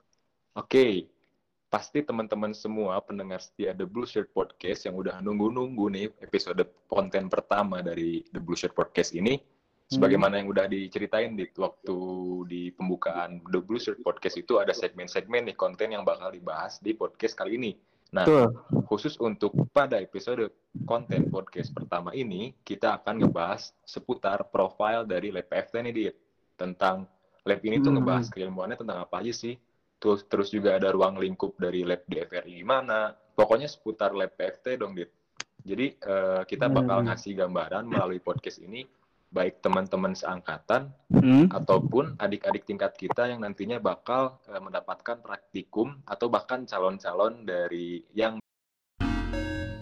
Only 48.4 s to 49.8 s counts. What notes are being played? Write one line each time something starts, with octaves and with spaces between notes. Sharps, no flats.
F1 F2 A#2 A#3 C#4 D#4
D#4 C#5
F1 A2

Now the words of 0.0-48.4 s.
Oke, pasti teman-teman semua pendengar setia The Blue Shirt Podcast yang udah nunggu-nunggu nih episode konten pertama dari The Blue Shirt Podcast ini. Sebagaimana yang udah diceritain di waktu di pembukaan The Blue Shirt Podcast itu ada segmen-segmen nih konten yang bakal dibahas di podcast kali ini. Nah, Tuh. khusus untuk pada episode konten podcast pertama ini, kita akan ngebahas seputar profil dari Lab PFT nih, Dit. Tentang lab ini tuh hmm. ngebahas keilmuannya tentang apa aja sih terus terus juga ada ruang lingkup dari lab DFRI gimana pokoknya seputar lab PFT dong dit jadi uh, kita bakal hmm. ngasih gambaran melalui podcast ini baik teman-teman seangkatan hmm. ataupun adik-adik tingkat kita yang nantinya bakal uh, mendapatkan praktikum atau bahkan calon-calon dari yang